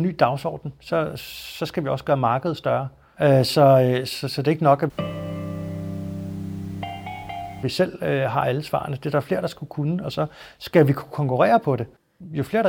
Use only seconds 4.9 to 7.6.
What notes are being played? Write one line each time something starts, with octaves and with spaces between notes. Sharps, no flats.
G2 E3 G3 C5 D5
F5 G5
F#5 G#5
F5 G5